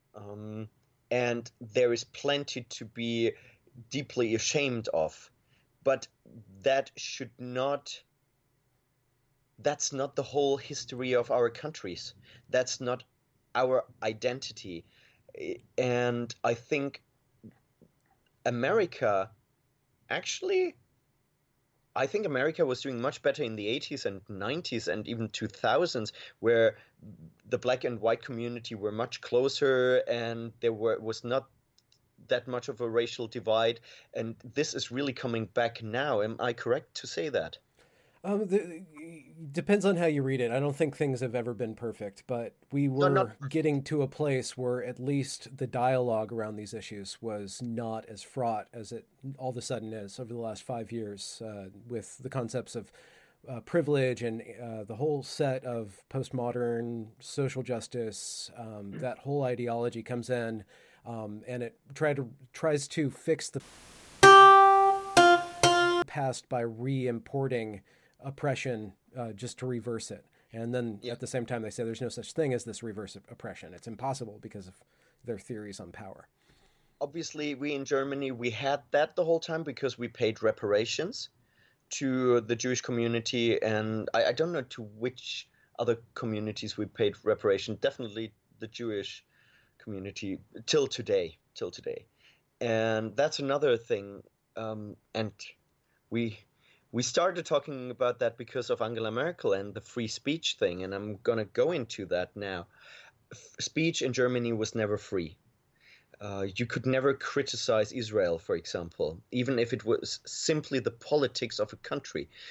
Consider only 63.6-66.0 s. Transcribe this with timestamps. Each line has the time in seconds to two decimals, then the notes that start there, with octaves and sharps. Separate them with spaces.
64.23 G4
65.17 F4
65.63 F4